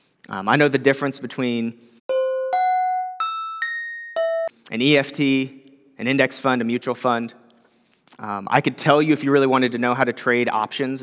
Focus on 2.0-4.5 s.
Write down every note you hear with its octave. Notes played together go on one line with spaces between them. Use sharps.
C5
F#5
E6
A#6
E5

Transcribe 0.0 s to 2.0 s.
Um, I know the difference between